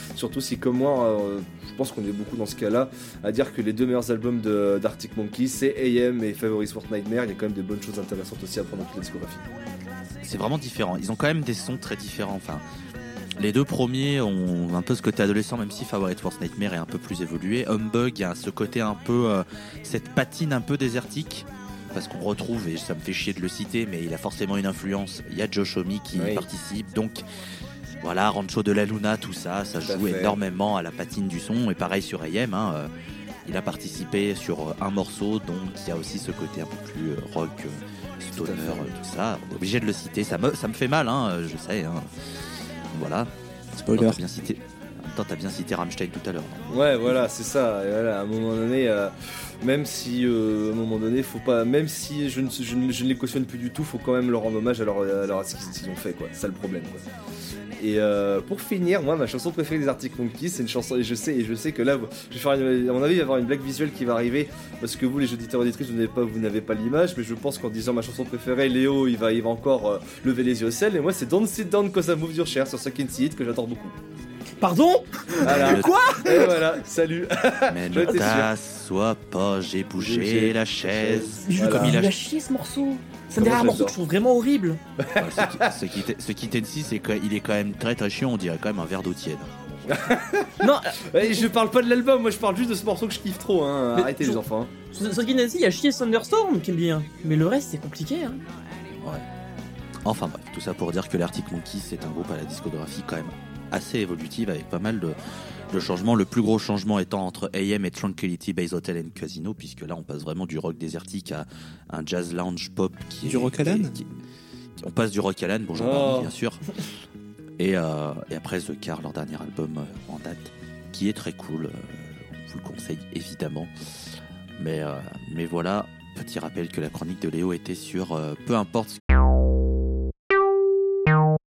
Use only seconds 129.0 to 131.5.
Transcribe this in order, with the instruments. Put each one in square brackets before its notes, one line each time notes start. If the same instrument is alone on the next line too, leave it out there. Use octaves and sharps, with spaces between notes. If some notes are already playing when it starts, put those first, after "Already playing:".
[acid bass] C2
G4
D#3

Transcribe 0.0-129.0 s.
Surtout si, comme moi, euh, je pense qu'on est beaucoup dans ce cas-là, à dire que les deux meilleurs albums d'Arctic Monkeys, c'est AM et Favorite Sport Nightmare. Il y a quand même des bonnes choses intéressantes aussi à prendre dans toute la discographie. c'est vraiment différent. Ils ont quand même des sons très différents. Enfin, les deux premiers ont un peu ce côté adolescent, même si Favorite Force Nightmare est un peu plus évolué. Humbug, il y a ce côté un peu, euh, cette patine un peu désertique. Parce qu'on retrouve, et ça me fait chier de le citer, mais il a forcément une influence. Il y a Josh Homme qui y Oui. participe. Donc, voilà, Rancho de la Luna, tout ça, ça Tout joue fait. énormément à la patine du son. Et pareil sur AM, hein, euh, il a participé sur euh, un morceau, donc il y a aussi ce côté un peu plus rock, stoner, tout ça. On est obligé de le citer. Ça me, ça me fait mal, hein, je sais. Hein. Voilà. Spoiler. T'as bien cité. t'as bien cité Rammstein tout à l'heure. Ouais, voilà, c'est ça. Et voilà, à un moment donné, euh, même si euh, à un moment donné, faut pas, même si je ne, les cautionne plus du tout, faut quand même leur rendre hommage à, leur, à, ce qu'ils ont fait, quoi. C'est ça le problème. Quoi. Et euh, pour finir, moi, ma chanson préférée des Arctic Monkeys, c'est une chanson, et je sais, et je sais que là, je vais faire, une- à mon avis, il va y avoir une blague visuelle qui va arriver, parce que vous, les auditeurs auditrices, vous n'avez pas, vous n'avez pas l'image, mais je pense qu'en disant ma chanson préférée, Léo, il va, il va encore euh, lever les yeux au ciel, et moi, c'est Don't Sit Down Cause I Move Your Chair sur Second Seat que j'adore beaucoup. Pardon Voilà. Quoi Et voilà, salut. Mais ne t'assois pas, j'ai bougé la chaise. Voilà. Comme il Il a chier ce morceau. C'est un des rares morceaux que je trouve vraiment horrible. ce qui, ce qui Tennessee, c'est qu'il est quand même très très chiant, on dirait quand même un verre d'eau tiède. Non, Ouais, je parle pas de l'album, moi je parle juste de ce morceau que je kiffe trop, hein. Arrêtez les enfants. ce ce qui dit, il y a chier Thunderstorm qui est bien. Mais le reste, c'est compliqué. Hein. Enfin bref, tout ça pour dire que l'Arctic Monkeys c'est un groupe à la discographie quand même assez évolutive avec pas mal de, de changements. Le plus gros changement étant entre AM et Tranquility Base Hotel and Casino, puisque là on passe vraiment du rock désertique à un jazz lounge pop qui est Du rock Alan qui- qui- On passe du rock Alan, bonjour Oh. Bien sûr. Et, euh, et après The Car, leur dernier album euh, en date, qui est très cool. euh, on vous le conseille évidemment. Mais, euh, mais voilà, petit rappel que la chronique de Léo était sur euh, peu importe ce